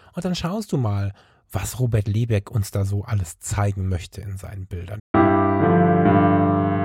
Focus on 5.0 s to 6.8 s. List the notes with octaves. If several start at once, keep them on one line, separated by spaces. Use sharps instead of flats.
G2 E4 G4
D3 F3
G2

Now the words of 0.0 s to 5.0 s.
und dann schaust du mal, was Robert Lebeck uns da so alles zeigen möchte in seinen Bildern.